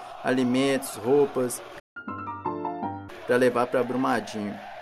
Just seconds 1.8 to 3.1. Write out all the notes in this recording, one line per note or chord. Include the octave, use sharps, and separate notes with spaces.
F6
G2 C6 E6
E6
A#5 D6
F3 A3 D4 A5 C6
F5 A5
G2 G5 A#5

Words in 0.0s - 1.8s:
alimentos, roupas,